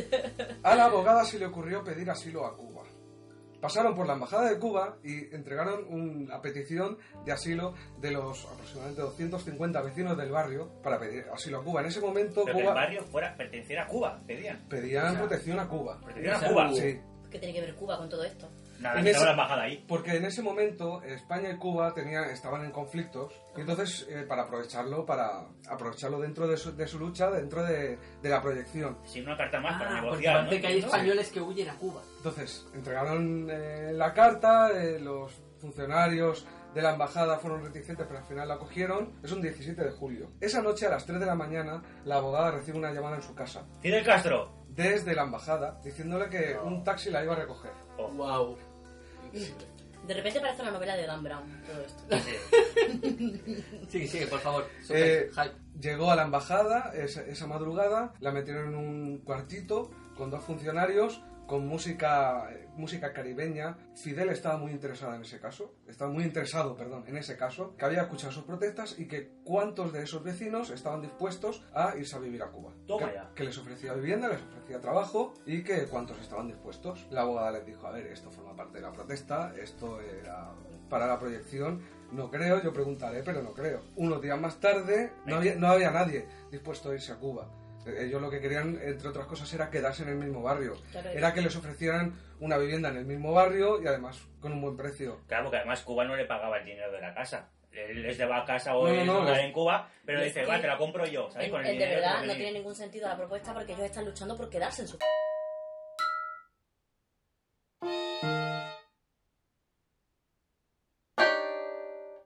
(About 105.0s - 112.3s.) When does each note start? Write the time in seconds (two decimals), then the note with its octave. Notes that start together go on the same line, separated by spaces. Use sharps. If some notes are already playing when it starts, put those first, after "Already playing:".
105.01 D#5 F#5 B5
105.99 E6 F6 B6
107.82 F4 A4 D#5
108.23 D#3 F5
111.18 D4 D#4 G4 C#5 G5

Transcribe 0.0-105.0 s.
A la abogada se le ocurrió pedir asilo a Cuba. Pasaron por la embajada de Cuba y entregaron una petición de asilo de los aproximadamente 250 vecinos del barrio para pedir asilo a Cuba. En ese momento pero que el Cuba barrio fuera perteneciera a Cuba pedían pedían protección a Cuba. Protección a Cuba. Sí. ¿Qué tiene que ver Cuba con todo esto? Nada En ese- la embajada ahí Porque en ese momento España y Cuba tenían, estaban en conflictos y entonces eh, para aprovecharlo, para aprovecharlo dentro de su, de su lucha, dentro de, de la proyección. sin una carta más para Ah, porque negociar parece ¿no? que hay españoles que huyen a Cuba. Entonces, entregaron eh, la carta, eh, los funcionarios de la embajada fueron reticentes, pero al final la cogieron. Es un 17 de julio. Esa noche, a las 3 de la mañana, la abogada recibe una llamada en su casa, Fidel Castro desde la embajada, diciéndole que un taxi la iba a recoger. Oh. Wow. De repente parece una novela de Dan Brown, todo esto. Sí, sí, por favor. Eh, llegó a la embajada esa, esa madrugada, la metieron en un cuartito con dos funcionarios con música música caribeña. Fidel estaba muy interesada en ese caso, estaba muy interesado, perdón, en ese caso, que había escuchado sus protestas y que cuántos de esos vecinos estaban dispuestos a irse a vivir a Cuba. Toma que, ya. que les ofrecía vivienda, les ofrecía trabajo y que cuántos estaban dispuestos. La abogada les dijo, a ver, esto forma parte de la protesta, esto era para la proyección. No creo, yo preguntaré, pero no creo. Unos días más tarde no había, no había nadie dispuesto a irse a Cuba. Ellos lo que querían, entre otras cosas, era quedarse en el mismo barrio. Claro. Era que les ofrecieran una vivienda en el mismo barrio y además con un buen precio. Claro, porque además Cuba no le pagaba el dinero de la casa. Él les lleva a casa o No, el no, no, en Cuba, pero le es dice, va, te la compro yo, ¿sabes? En- Con el en- de dinero. verdad no tiene ningún sentido la propuesta porque ellos están luchando por quedarse en sus